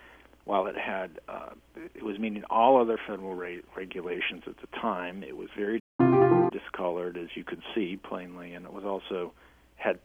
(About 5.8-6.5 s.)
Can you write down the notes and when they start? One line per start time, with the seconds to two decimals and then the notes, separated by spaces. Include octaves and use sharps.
5.99 C3 F4
6.13 G4
6.21 F4
6.31 F3